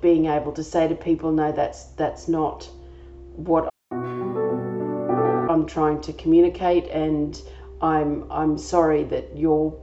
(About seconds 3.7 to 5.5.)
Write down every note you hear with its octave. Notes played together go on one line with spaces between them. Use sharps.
B2 F#4
G3
A4
B2
D4
B2 G4
A4
G4